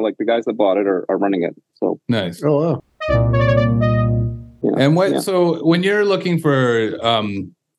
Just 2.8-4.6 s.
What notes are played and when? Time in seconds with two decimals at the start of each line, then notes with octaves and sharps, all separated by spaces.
3.00 D#5
3.08 C2 D5
3.13 A#2
3.32 C#5
3.39 D5
3.47 C#5
3.56 D5
3.80 D#5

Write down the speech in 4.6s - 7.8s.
You know, and what? Yeah. So when you're looking for um,